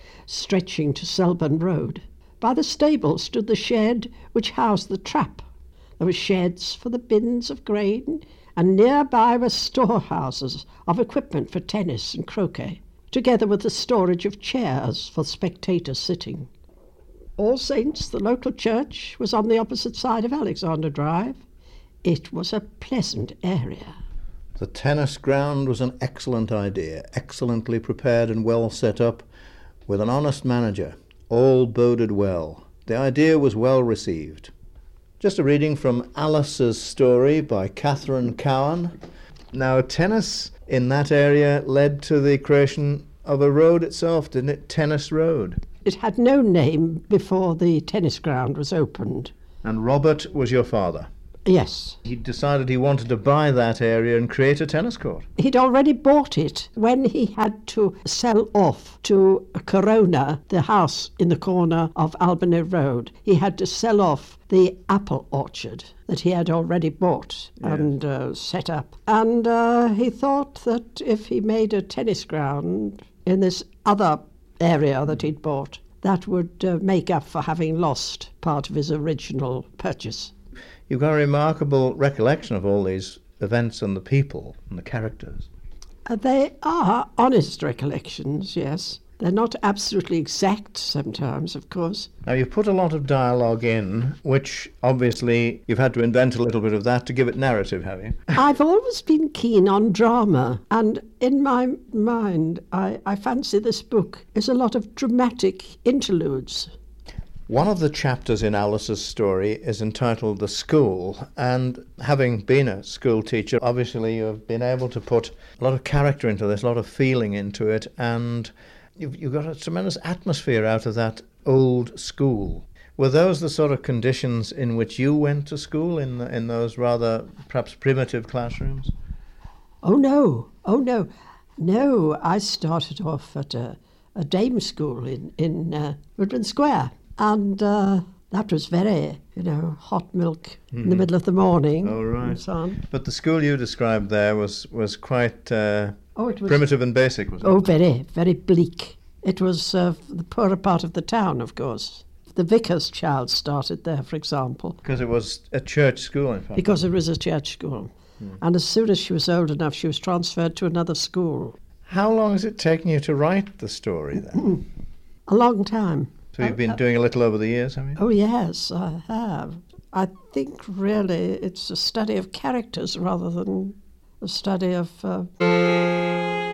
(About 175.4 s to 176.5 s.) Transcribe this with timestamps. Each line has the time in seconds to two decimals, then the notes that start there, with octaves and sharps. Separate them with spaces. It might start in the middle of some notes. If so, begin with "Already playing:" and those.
Already playing: F3 A4
175.65 G#4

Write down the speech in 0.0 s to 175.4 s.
stretching to Selborne Road. By the stable stood the shed which housed the trap. There were sheds for the bins of grain, and nearby were storehouses of equipment for tennis and croquet, together with the storage of chairs for spectators sitting. All Saints, the local church, was on the opposite side of Alexander Drive. It was a pleasant area. The tennis ground was an excellent idea, excellently prepared and well set up, with an honest manager. All boded well. The idea was well received. Just a reading from Alice's story by Katherine Cowin. Now, tennis in that area led to the creation of a road itself, didn't it? Tennis Road. It had no name before the tennis ground was opened. And Robert was your father. Yes, He decided he wanted to buy that area and create a tennis court. he'd already bought it when he had to sell off to Corona, the house in the corner of Albany Road. He had to sell off the apple orchard that he had already bought and uh, set up. And uh, he thought that if he made a tennis ground in this other area that he'd bought, that would uh, make up for having lost part of his original purchase. You've got a remarkable recollection of all these events and the people and the characters. Uh, they are honest recollections, yes. They're not absolutely exact sometimes, of course. Now, you've put a lot of dialogue in, which obviously you've had to invent a little bit of that to give it narrative, have you? I've always been keen on drama, and in my mind, I, I fancy this book is a lot of dramatic interludes. One of the chapters in Alice's story is entitled The School, and having been a school teacher, obviously you've been able to put a lot of character into this, a lot of feeling into it, and you've, you've got a tremendous atmosphere out of that old school. Were those the sort of conditions in which you went to school, in, the, in those rather perhaps primitive classrooms? Oh no, oh no, no! I started off at a, a dame school in in uh, Woodland Square, and uh, That was very, you know, hot milk in the middle of the morning. Oh, right. So. But the school you described there was, was quite uh, Oh, it was primitive and basic, was it? Oh, very, very bleak. It was uh, the poorer part of the town, of course. The vicar's child started there, for example, Because it was a church school, in fact. because it was a church school. And as soon as she was old enough, she was transferred to another school. How long has it taken you to write the story then? A long time. So you've been doing a little over the years, have you? Oh, yes, I have. I think really it's a study of characters rather than a study of. Uh,